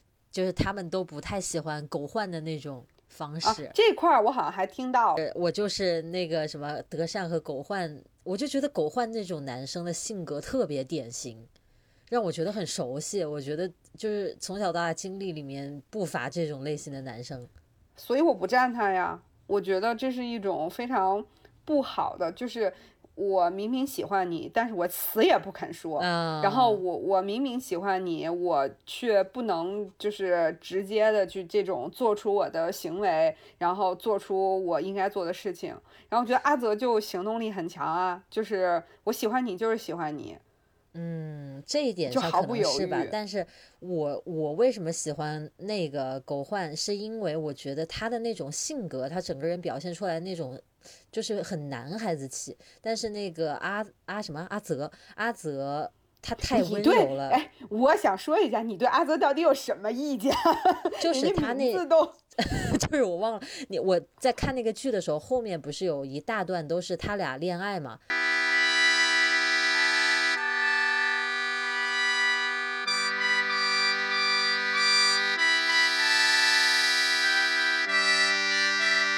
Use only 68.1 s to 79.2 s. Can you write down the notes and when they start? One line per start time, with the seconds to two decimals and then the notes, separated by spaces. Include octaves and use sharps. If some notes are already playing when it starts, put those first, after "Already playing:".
Already playing: B3 E4 G4
68.50 B5
69.74 A5
70.36 B3 G4 A5
71.62 B5
72.86 G3 B3 G4 D6
73.18 B5
73.49 D6
74.11 D6
74.74 D6
75.36 B3 E4 G4 B5
75.68 B5
75.98 A5
77.23 G5
77.54 G5
77.86 G3 D4 G4 E5
78.49 D5
78.79 E5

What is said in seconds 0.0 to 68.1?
就是他们都不太喜欢狗焕的那种。方式这块儿我好像还听到，我就是那个什么德善和狗焕，我就觉得狗焕那种男生的性格特别典型，让我觉得很熟悉。我觉得就是从小到大经历里面不乏这种类型的男生，所以我不站他呀。我觉得这是一种非常不好的，就是。我明明喜欢你，但是我死也不肯说。然后我我明明喜欢你，我却不能就是直接的去这种做出我的行为，然后做出我应该做的事情。然后我觉得阿泽就行动力很强啊，就是我喜欢你就是喜欢你。嗯，这一点上可能是吧。但是我我为什么喜欢那个狗焕，是因为我觉得他的那种性格，他整个人表现出来那种。就是很男孩子气，但是那个阿阿什么阿泽阿泽他 太温柔了。哎，我想说一下，你对阿泽到底有什么意见？就是他那，就是我忘了你我在看那个剧的时候，后面不是有一大段都是他俩恋爱嘛？